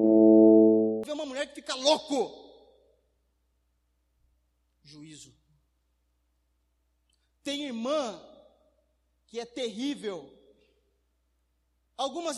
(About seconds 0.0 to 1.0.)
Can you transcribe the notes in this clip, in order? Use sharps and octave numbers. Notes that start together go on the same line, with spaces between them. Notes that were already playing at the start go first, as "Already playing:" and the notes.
Already playing: A2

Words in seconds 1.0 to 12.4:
ver uma mulher que fica louco juízo. Tem irmã que é terrível. Algumas